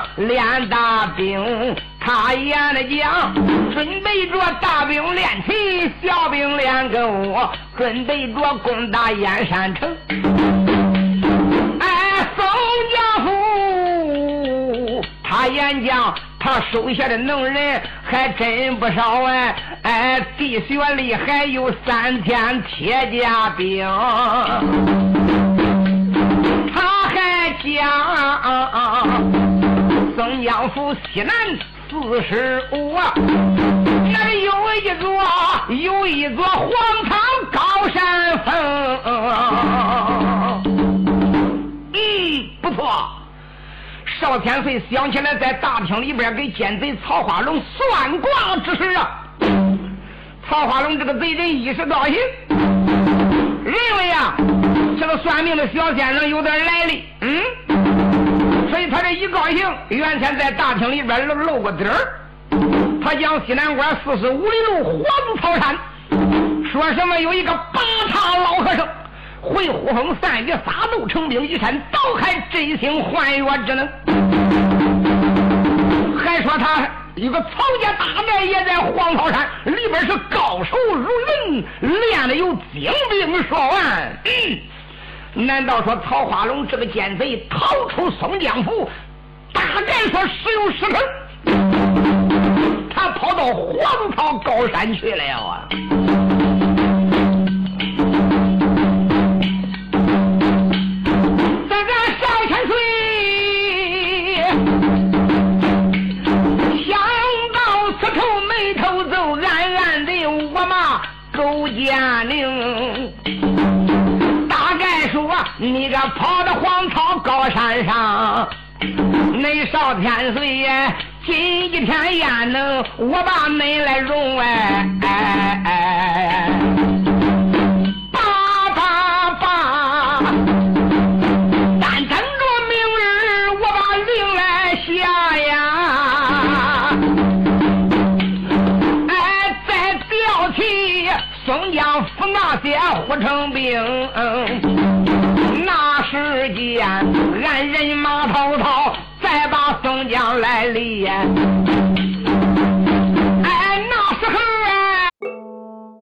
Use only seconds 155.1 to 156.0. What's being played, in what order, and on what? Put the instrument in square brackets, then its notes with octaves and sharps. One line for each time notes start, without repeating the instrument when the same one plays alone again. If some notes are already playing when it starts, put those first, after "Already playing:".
[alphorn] A3 [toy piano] G#4 B4